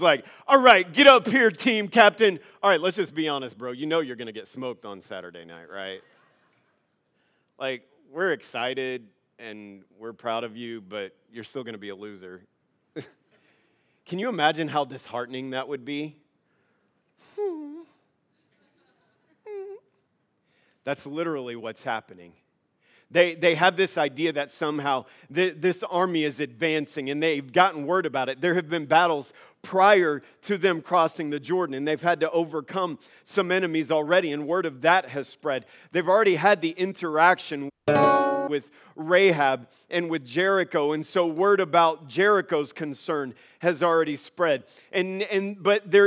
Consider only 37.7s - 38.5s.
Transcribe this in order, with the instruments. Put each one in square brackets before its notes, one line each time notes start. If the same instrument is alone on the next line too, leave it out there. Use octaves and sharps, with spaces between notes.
[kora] D3
C#4
F#4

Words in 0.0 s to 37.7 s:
like, all right, get up here, team captain. All right, let's just be honest, bro. You know you're to get smoked on Saturday night, right? Like, we're excited and we're proud of you, but you're still going to be a loser. Can you imagine how disheartening that would be? That's literally what's happening. They, they have this idea that somehow th- this army is advancing and they've gotten word about it. There have been battles prior to them crossing the Jordan, and they've had to overcome some enemies already, and word of that has spread. They've already had the interaction